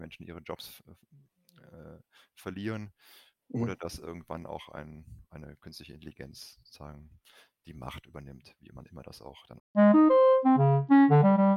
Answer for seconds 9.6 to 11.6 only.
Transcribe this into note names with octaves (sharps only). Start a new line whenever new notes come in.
G#3
D#4
C5
C4
C#3
C#4
D3
G3
G3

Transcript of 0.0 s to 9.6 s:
Menschen ihre Jobs äh, verlieren oder Mhm. dass irgendwann auch ein, eine künstliche Intelligenz sozusagen die Macht übernimmt, wie man immer das auch dann